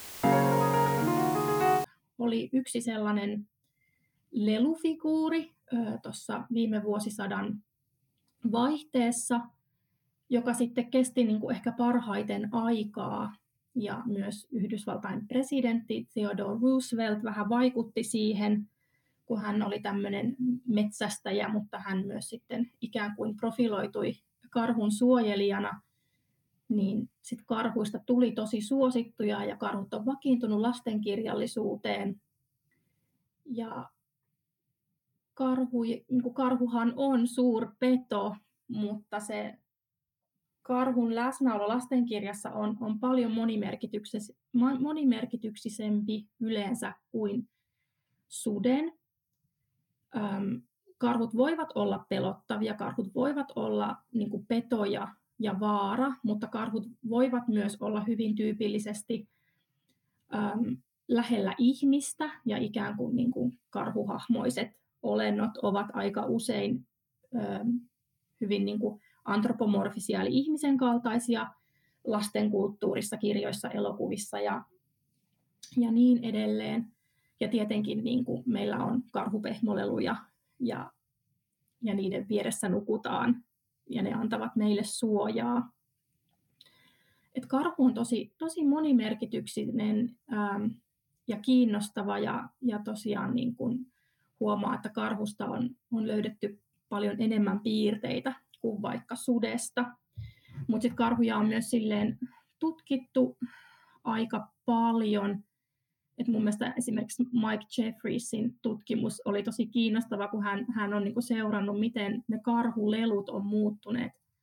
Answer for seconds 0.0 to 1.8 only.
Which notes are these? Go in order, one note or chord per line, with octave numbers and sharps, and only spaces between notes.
C#3 F#3 A#3 F5
C#5
C5
A#4
G#4
A#4
A#4
D#3 A#3 A#4
F4
F#4
G#4
G#4
F#4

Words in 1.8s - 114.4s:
oli yksi sellainen lelufiguuri tuossa viime vuosisadan vaihteessa, joka sitten kesti niin kuin ehkä parhaiten aikaa ja myös Yhdysvaltain presidentti Theodore Roosevelt vähän vaikutti siihen, kun hän oli tämmöinen metsästäjä, mutta hän myös sitten ikään kuin profiloitui karhun suojelijana, niin sitten karhuista tuli tosi suosittuja ja karhut on vakiintunut lastenkirjallisuuteen. Ja karhu, niin kuin karhuhan on suurpeto, mutta se karhun läsnäolo lastenkirjassa on, on paljon monimerkityksisempi yleensä kuin suden. Öm, karhut voivat olla pelottavia, karhut voivat olla niin kuin petoja ja vaara, mutta karhut voivat myös olla hyvin tyypillisesti öm, lähellä ihmistä ja ikään kuin, niin kuin karhuhahmoiset olennot ovat aika usein öm, hyvin niin kuin antropomorfisia, eli ihmisen kaltaisia lastenkulttuurissa, kirjoissa, elokuvissa ja, ja niin edelleen. Ja tietenkin niin kuin meillä on karhupehmoleluja ja, ja niiden vieressä nukutaan ja ne antavat meille suojaa. Et karhu on tosi, tosi monimerkityksinen ähm, ja kiinnostava ja, ja tosiaan niin kuin huomaa, että karhusta on, on löydetty paljon enemmän piirteitä kuin vaikka sudesta. Mutta sitten karhuja on myös silleen tutkittu aika paljon. Et mun mielestä esimerkiksi Mike Jefferiesin tutkimus oli tosi kiinnostava, kun hän, hän on niinku seurannut, miten ne karhulelut on muuttuneet